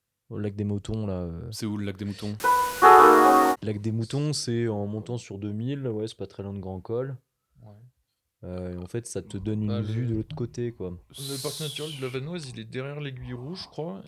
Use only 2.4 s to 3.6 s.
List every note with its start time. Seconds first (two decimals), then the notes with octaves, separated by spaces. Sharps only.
2.44 B4
2.82 F#4 G#4 A4 D#5
2.98 A#3 D#4 F#4
3.24 C#4
3.42 A#5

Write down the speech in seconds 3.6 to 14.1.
Lac des Moutons, c'est en montant sur 2000, ouais, c'est pas très loin de Grand Col. Ouais. Euh, et en fait, ça te donne une Bah, vue le- de l'autre côté quoi. Le parc naturel de la Vanoise, il est derrière l'aiguille rouge, je crois.